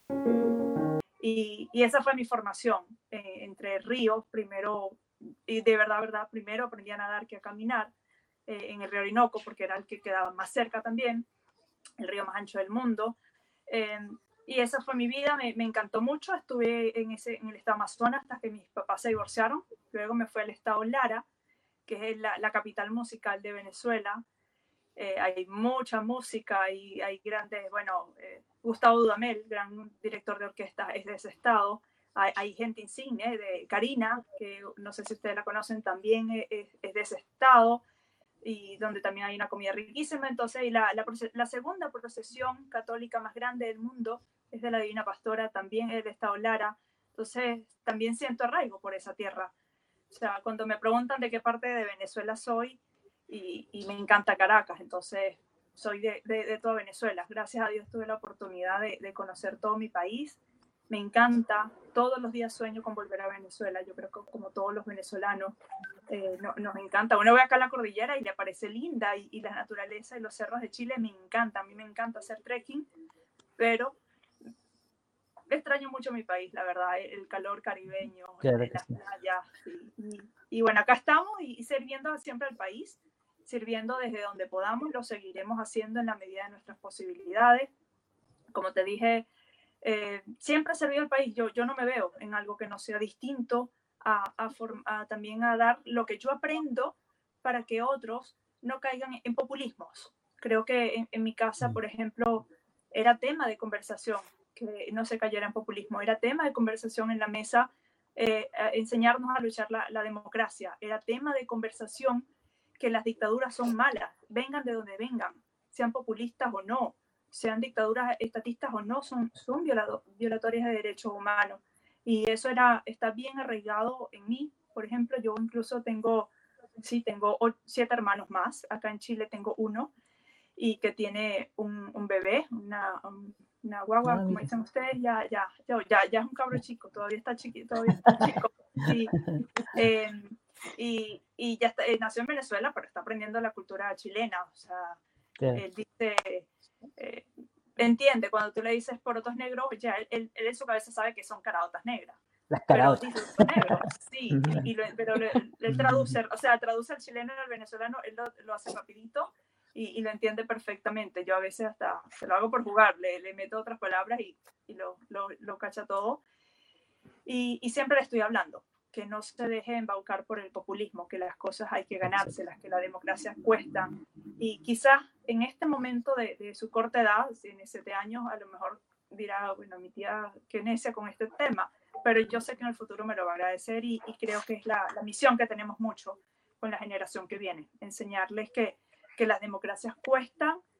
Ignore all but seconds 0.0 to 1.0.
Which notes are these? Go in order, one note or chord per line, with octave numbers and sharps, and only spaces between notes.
C#4
A#3
A#3
C#4
D#3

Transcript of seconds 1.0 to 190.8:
Y, y, esa fue mi formación eh, entre ríos, primero y de verdad, verdad, primero aprendí a nadar que a caminar eh, en el río Orinoco, porque era el que quedaba más cerca también, el río más ancho del mundo. Eh, y esa fue mi vida, me, me, encantó mucho. Estuve en, ese, en el estado Amazonas hasta que mis papás se divorciaron. Luego me fui al estado Lara, que es la, la capital musical de Venezuela. Eh, hay mucha música y hay grandes, bueno, eh, Gustavo Dudamel, gran director de orquesta, es de ese estado. Hay, hay, gente insigne de Karina, que no sé si ustedes la conocen, también es, de ese estado y donde también hay una comida riquísima. Entonces, y la, segunda procesión católica más grande del mundo es de la Divina Pastora, también es de estado Lara. Entonces, también siento arraigo por esa tierra. O sea, cuando me preguntan de qué parte de Venezuela soy, y, me encanta Caracas, entonces soy de, de, toda Venezuela. Gracias a Dios tuve la oportunidad de conocer todo mi país. Me encanta, todos los días sueño con volver a Venezuela. Yo creo que como todos los venezolanos, eh, no, nos encanta. Uno ve acá la cordillera y le parece linda y, y, la naturaleza y los cerros de Chile me encanta. A mí me encanta hacer trekking, pero extraño mucho mi país, la verdad, el calor caribeño, claro las sí. playas. Y, y, bueno, acá estamos y, y sirviendo siempre al país, sirviendo desde donde podamos, lo seguiremos haciendo en la medida de nuestras posibilidades. Como te dije, eh, siempre ha servido al país. Yo, yo no me veo en algo que no sea distinto a, a, a, también a dar lo que yo aprendo para que otros no caigan en populismos. Creo que en, en mi casa, por ejemplo, era tema de conversación que no se cayera en populismo, era tema de conversación en la mesa eh, enseñarnos a luchar la, la democracia, era tema de conversación que las dictaduras son malas, vengan de donde vengan, sean populistas o no, sean dictaduras estatistas o no, son, son violado, violatorias de derechos humanos. Y eso era, está bien arraigado en mí. Por ejemplo, yo incluso tengo, sí, tengo siete hermanos más. Acá en Chile tengo uno y que tiene un, un bebé, una, una guagua, ah, como dicen ustedes, ya, ya, ya, ya, ya es un cabro chico, todavía está chiquito, todavía está chico. Sí. Eh, y, y, ya está, eh, nació en Venezuela, pero está aprendiendo la cultura chilena. O sea, yeah. él dice, eh, entiende, cuando tú le dices porotos negros, ya él, él, él, en su cabeza sabe que son caraotas negras. Las caraotas. Pero sí, y, lo, pero él traduce, o sea, traduce al chileno y al venezolano, él lo, lo hace rapidito y, y, lo entiende perfectamente. Yo a veces hasta se lo hago por jugar, le, le meto otras palabras y, y lo, lo, lo, cacha todo. Y, y, siempre le estoy hablando, que no se deje embaucar por el populismo, que las cosas hay que ganárselas, que la democracia cuesta. Y quizás en este momento de, de su corta edad, en siete años, a lo mejor dirá, bueno, mi tía, qué necia con este tema, pero yo sé que en el futuro me lo va a agradecer y, y creo que es la, la misión que tenemos mucho con la generación que viene, enseñarles que que las democracias cuestan